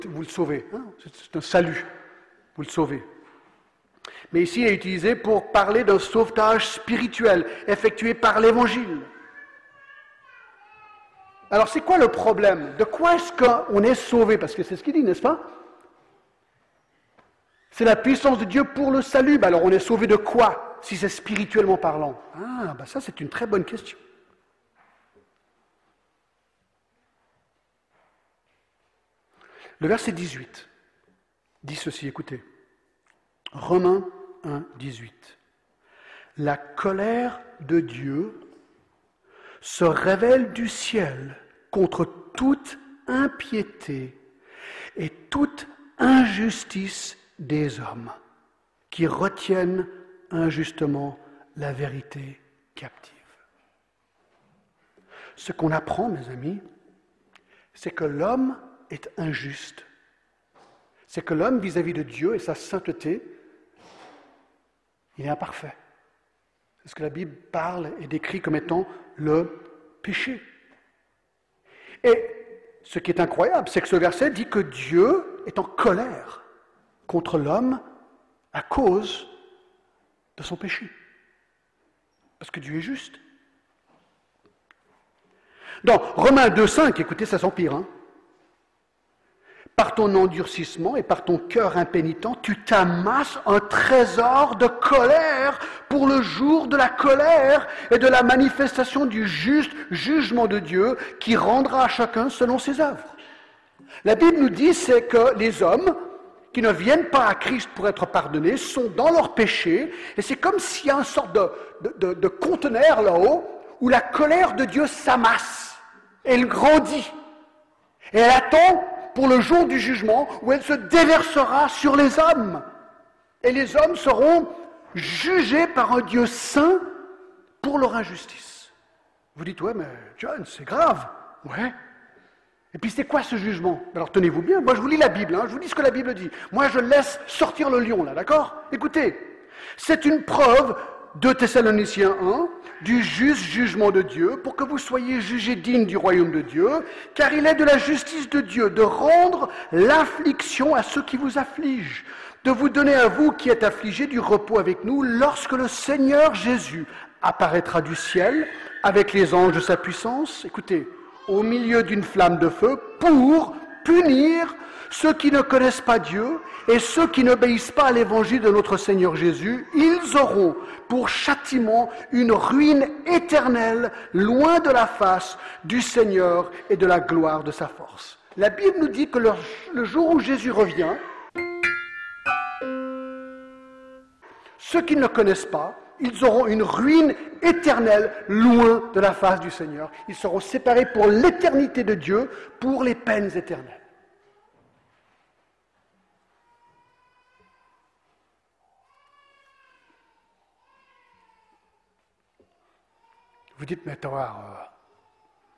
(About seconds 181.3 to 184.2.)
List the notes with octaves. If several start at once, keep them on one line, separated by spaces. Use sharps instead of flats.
F4 C7
F6 G#6 A6 B6 C7 D7
F#5 G5 D6 E6 F#6 D#7
C4